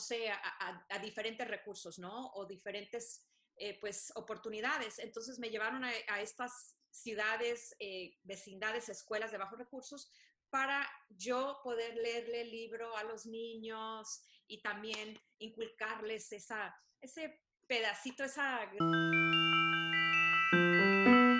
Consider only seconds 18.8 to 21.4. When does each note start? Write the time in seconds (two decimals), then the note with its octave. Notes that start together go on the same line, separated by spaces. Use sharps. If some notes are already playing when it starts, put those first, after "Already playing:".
Already playing: E3 E6
18.93 G6
19.13 D7
19.33 F7
19.53 E6
19.73 G6
19.93 B6
20.13 E7
20.33 E6
20.52 F3 G6
20.73 B6
20.79 G3
20.93 E7
21.06 B3
21.13 E6